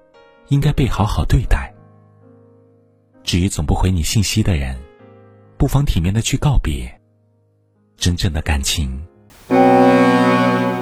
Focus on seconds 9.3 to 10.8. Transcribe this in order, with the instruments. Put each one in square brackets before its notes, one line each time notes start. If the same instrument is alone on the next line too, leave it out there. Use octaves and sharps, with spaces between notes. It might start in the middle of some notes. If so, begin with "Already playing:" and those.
[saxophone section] B2 F#3 [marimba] C4 G5